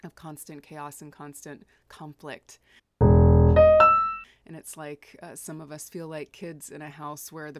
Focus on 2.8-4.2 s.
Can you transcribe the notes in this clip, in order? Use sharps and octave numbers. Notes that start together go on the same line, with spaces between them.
E1
D#5
E6